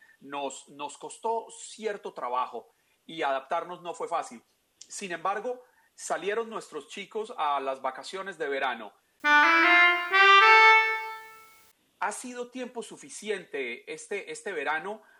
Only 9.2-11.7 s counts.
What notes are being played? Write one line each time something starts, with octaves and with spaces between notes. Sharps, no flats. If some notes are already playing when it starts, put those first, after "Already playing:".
D4
E4
F4
G4
A4